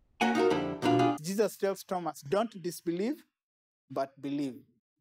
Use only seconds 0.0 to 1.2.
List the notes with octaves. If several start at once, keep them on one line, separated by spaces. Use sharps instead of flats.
A#3 C#4 F#4 F#5 G#5
D#4 F4 F#4 A#4
F2 D3 G3 E4
B1 E2 B2 D4 F4
D4 F4 G4 G#4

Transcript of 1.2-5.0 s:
Jesus tells Thomas, Don't disbelieve, but believe.